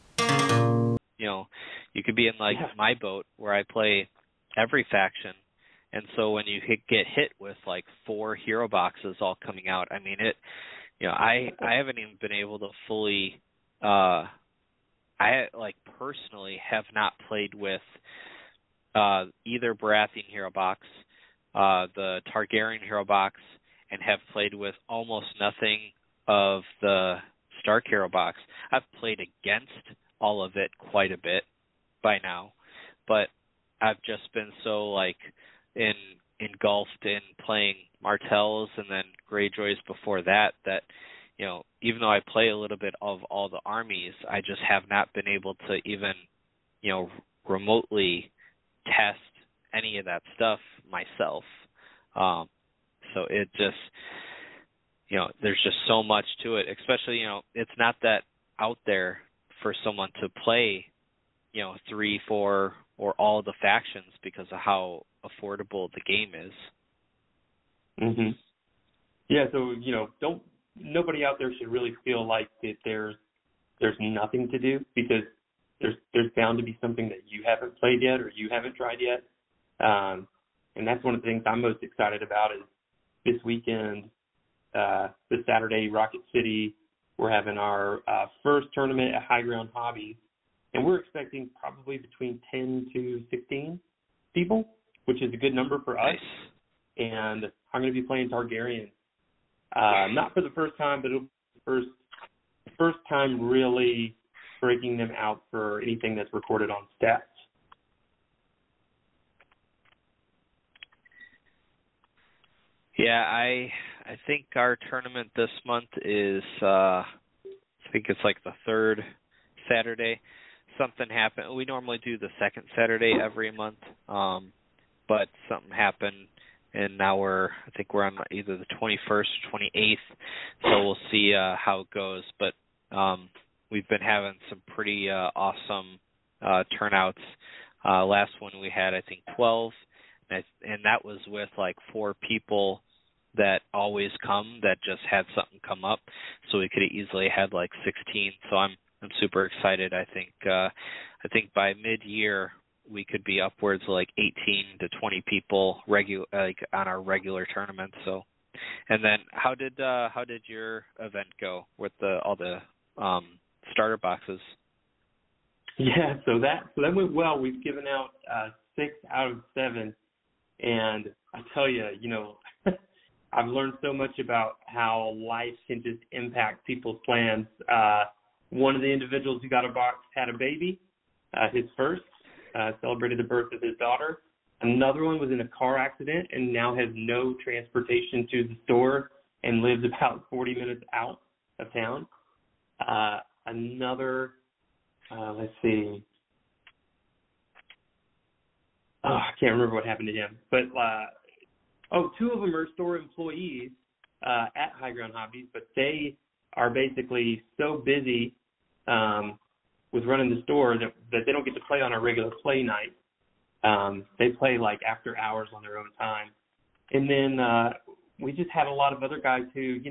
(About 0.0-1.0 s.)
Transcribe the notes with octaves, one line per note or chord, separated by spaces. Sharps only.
A#3
C#3
A#3
A#2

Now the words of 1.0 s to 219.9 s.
You know, you could be in like yeah. my boat where I play every faction. And so when you hit, get hit with like four hero boxes all coming out, I mean it. You know, I I haven't even been able to fully. uh I like personally have not played with uh either Baratheon hero box, uh the Targaryen hero box, and have played with almost nothing of the Stark hero box. I've played against all of it quite a bit by now, but I've just been so like in engulfed in playing Martells and then Greyjoys before that that you know even though I play a little bit of all the armies, I just have not been able to even you know remotely test any of that stuff myself. Um, so it just you know there's just so much to it. Especially you know it's not that out there for someone to play, you know, three, four, or all the factions because of how affordable the game is. Mhm. Yeah, so you know, don't nobody out there should really feel like that there's there's nothing to do because there's there's bound to be something that you haven't played yet or you haven't tried yet. Um, and that's one of the things I'm most excited about is this weekend, uh, this Saturday, Rocket City, we're having our uh, first tournament at High Ground Hobby, and we're expecting probably between 10 to 16 people, which is a good number for us. And I'm going to be playing Targaryen, uh, not for the first time, but it'll be the first first time really breaking them out for anything that's recorded on stats. Yeah, I I think our tournament this month is uh I think it's like the third Saturday. Something happened. We normally do the second Saturday every month. Um but something happened and now we're I think we're on either the 21st or 28th. So we'll see uh how it goes, but um we've been having some pretty uh awesome uh turnouts. Uh last one we had I think 12 and, I, and that was with like four people that always come that just had something come up so we could have easily had like 16 so i'm i'm super excited i think uh i think by mid year we could be upwards of like 18 to 20 people regular like on our regular tournament so and then how did uh how did your event go with the all the um starter boxes Yeah, so that so that went well. We've given out uh, six out of seven, and I tell you, you know, I've learned so much about how life can just impact people's plans. Uh, one of the individuals who got a box had a baby, uh, his first, uh, celebrated the birth of his daughter. Another one was in a car accident and now has no transportation to the store and lives about 40 minutes out of town. Uh, another, uh, let's see, oh, I can't remember what happened to him, but uh, oh, two of them are store employees uh, at High Ground Hobbies, but they are basically so busy um, with running the store that, that they don't get to play on a regular play night. Um, they play like after hours on their own time. And then uh, we just had a lot of other guys who, you